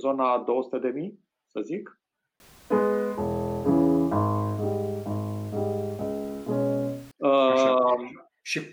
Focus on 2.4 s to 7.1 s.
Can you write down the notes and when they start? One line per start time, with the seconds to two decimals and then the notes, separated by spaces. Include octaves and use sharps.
2.70 G#3 B3
3.17 E1
3.64 E2 C#3 E3
4.11 G#1
4.58 G#2 G3
5.06 G#1
5.52 G#2 G3
5.99 C#2
6.46 B2 G#3 C#4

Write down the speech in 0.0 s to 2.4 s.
zona 200 de mii, să zic.